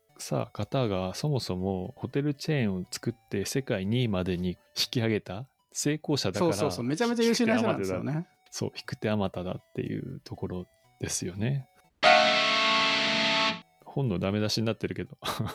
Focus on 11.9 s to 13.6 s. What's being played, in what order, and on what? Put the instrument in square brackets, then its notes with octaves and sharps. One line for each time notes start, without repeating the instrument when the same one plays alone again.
[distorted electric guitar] F#2 A3 [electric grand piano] D#5 F5 F#5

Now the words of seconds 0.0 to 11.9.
さ、方がそもそもホテルチェーンを作って世界2位までに引 き上げた成功者だから。そうそうそう、めちゃめちゃ優秀な人なんですよね。そう、引く手あまただっていうところですよね。